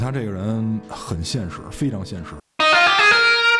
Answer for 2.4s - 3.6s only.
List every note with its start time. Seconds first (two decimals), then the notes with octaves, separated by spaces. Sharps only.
2.60 D#4
2.73 F4
2.86 G4
2.99 G#4
3.11 A#4